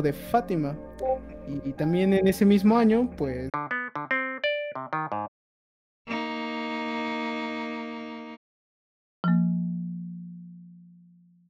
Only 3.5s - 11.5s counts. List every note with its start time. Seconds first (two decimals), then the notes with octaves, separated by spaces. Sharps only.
3.54 D3
3.71 B3
3.95 D3
4.11 C4
4.44 D5
4.75 C3
4.93 D#3
5.12 G#2
6.07 A#3 D#4
9.24 F3 A#3